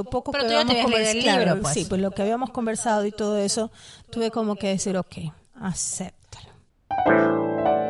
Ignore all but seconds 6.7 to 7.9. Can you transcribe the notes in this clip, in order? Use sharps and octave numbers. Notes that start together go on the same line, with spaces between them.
G5
F#5
A2 E3 G3 D4 C5 E5
E5
D5 F#5